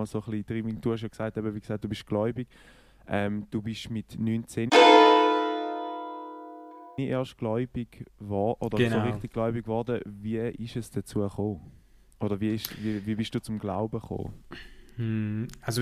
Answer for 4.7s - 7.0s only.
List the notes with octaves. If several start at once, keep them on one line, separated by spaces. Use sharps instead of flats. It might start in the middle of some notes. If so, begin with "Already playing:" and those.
D#4 F4 A4 B4